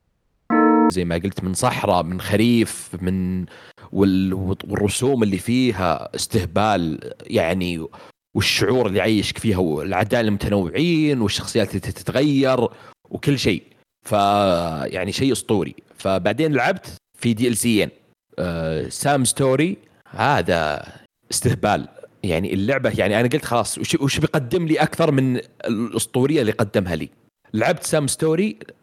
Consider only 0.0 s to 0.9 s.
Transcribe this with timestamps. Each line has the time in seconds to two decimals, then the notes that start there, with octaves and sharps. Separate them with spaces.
0.50 A#3 D#4 A4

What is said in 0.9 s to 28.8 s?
زي ما قلت من صحراء من خريف من والرسوم اللي فيها استهبال يعني والشعور اللي يعيشك فيها والاعداء المتنوعين والشخصيات اللي تتغير وكل شيء. ف يعني شيء أسطوري. فبعدين لعبت في DLC ين Sam's Story هذا استهبال. يعني اللعبة يعني أنا قلت خلاص وش, وش بيقدم لي أكثر من الأسطورية اللي قدمها لي. لعبت Sam's Story